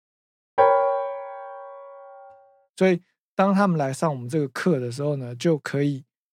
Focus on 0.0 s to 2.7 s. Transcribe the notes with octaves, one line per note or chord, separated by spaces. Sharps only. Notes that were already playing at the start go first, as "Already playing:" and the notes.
A#4 C#5 G5 B5